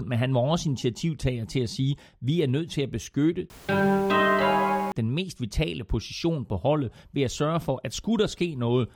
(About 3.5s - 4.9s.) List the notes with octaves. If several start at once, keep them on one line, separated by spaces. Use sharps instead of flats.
G3
D#4 D#5 E5 C6
C#5 F5 G#5 B5